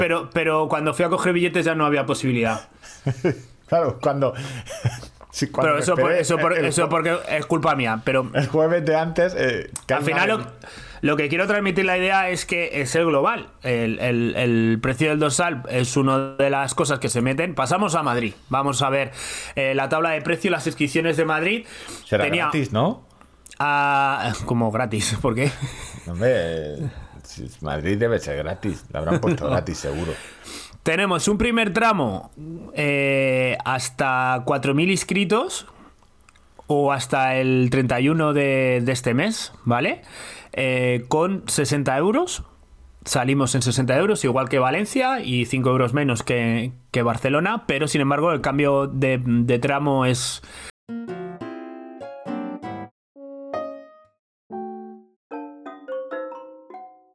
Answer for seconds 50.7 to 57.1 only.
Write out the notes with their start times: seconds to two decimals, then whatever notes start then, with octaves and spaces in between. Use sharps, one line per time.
50.89 A#3
51.08 D2 F3 F#4
51.41 C4 E4 F4 G#4
52.00 C#5 F5 G#5
52.25 F#3 G3 A#3 C4 D4 G4
52.62 D#2 G#2 G3 E4 F#5
53.17 C#4
53.54 D#5
54.50 A3 F#4 G5
55.31 D4 A#4 C#5 F5 A5
55.66 C#4 F#4 E5 D#6
55.88 C5 C#6
56.11 D#4 F#4 B4 C5 E5 E6
56.32 A#5 C6
56.70 F#4 F#5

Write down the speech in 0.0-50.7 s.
pero, pero cuando fui a coger billetes ya no había posibilidad. Claro, cuando... sí, Pero eso, por- eso, por- el, eso porque es culpa mía. Pero el jueves de antes... eh, al final lo, lo que quiero transmitir la idea es que es el global. El, el- el precio del dorsal es una de las cosas que se meten. Pasamos a Madrid. Vamos a ver eh, la tabla de precio, las inscripciones de Madrid. Será Tenía gratis, ¿no? a- como gratis, ¿por qué? Hombre, Madrid debe ser gratis. Lo habrán puesto gratis, seguro. Tenemos un primer tramo eh, hasta 4.000 inscritos o hasta el 31 de, de este mes, ¿vale? Eh, con 60 euros. Salimos en 60 euros, igual que Valencia, y 5 euros menos que, que Barcelona, pero sin embargo el cambio de, de tramo es